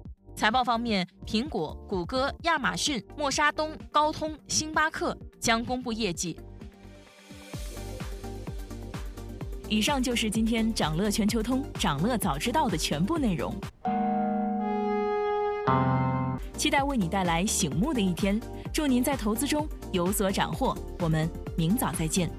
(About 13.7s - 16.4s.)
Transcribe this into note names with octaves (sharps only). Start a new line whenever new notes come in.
D#3 G#3 A#3 A#4 F#5
G#4
F2 C3 G3 B3 C5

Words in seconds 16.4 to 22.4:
期待为你带来醒目的一天。祝您在投资中有所斩获，我们明早再见。